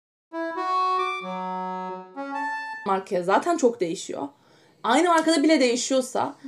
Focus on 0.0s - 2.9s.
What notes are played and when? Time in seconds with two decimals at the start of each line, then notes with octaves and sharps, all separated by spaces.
0.33 E4
0.56 F#4
0.99 D6
1.23 F#3
2.16 C#4
2.34 A5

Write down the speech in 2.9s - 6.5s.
markaya zaten çok değişiyor. Aynı markada bile değişiyorsa